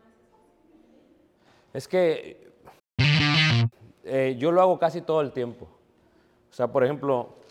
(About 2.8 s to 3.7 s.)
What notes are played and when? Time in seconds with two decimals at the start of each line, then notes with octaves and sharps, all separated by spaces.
2.99 C3
3.04 D3
3.14 D#3
3.19 D3
3.34 D#3
3.50 A#2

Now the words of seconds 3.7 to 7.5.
eh, yo lo hago casi todo el tiempo. O sea, por ejemplo,